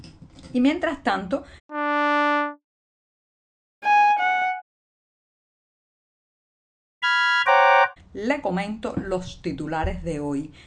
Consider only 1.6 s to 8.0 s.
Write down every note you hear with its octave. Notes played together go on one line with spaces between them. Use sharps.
D4
G#5
F#5
B5 F6 G#6
C5 C#5 F#5 G5 A#5 D6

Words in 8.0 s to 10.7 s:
le comento los titulares de hoy.